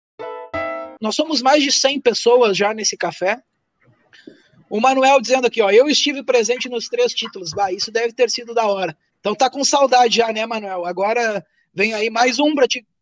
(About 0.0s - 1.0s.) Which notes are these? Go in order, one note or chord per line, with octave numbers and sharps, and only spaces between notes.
A4 B4 E5
A#3 C4 D#4 E5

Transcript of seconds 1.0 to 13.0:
Nós somos mais de 100 pessoas já nesse café. O Manuel dizendo aqui, ó, eu estive presente nos três títulos. Bah, isso deve ter sido da hora. Então tá com saudade já, né, Manuel? Agora vem aí mais um para te,